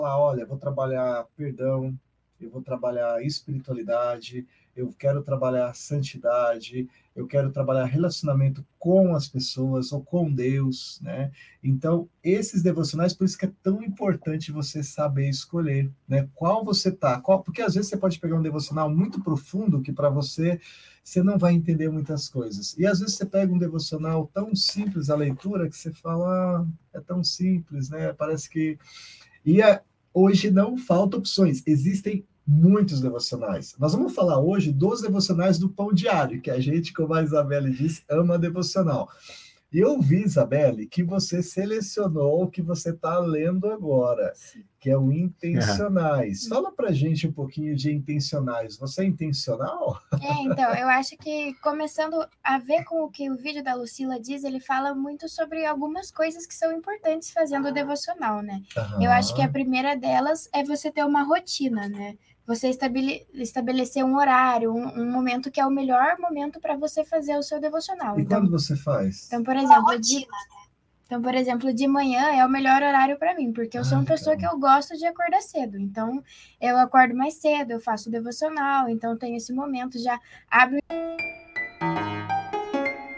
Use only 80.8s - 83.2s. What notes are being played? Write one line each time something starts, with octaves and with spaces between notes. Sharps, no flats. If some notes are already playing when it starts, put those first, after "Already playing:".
E4
D7
B6
E2
G#2
G5
G#4
C#4
C7